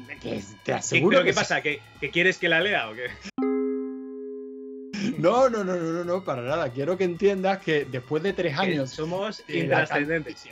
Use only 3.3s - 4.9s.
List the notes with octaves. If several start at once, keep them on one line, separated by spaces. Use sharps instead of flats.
C4 G#4